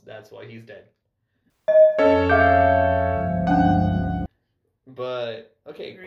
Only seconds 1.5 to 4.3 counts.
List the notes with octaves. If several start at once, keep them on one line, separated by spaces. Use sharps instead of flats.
D#5
F2 C#4 A4 C#5
G#4 E5 F5 G6
G1 C#2 F3
C#4 D4 F#5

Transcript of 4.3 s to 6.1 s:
But okay, Agreed.